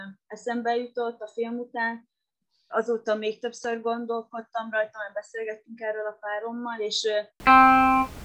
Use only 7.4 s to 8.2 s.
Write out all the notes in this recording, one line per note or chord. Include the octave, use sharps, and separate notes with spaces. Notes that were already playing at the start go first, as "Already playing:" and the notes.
C4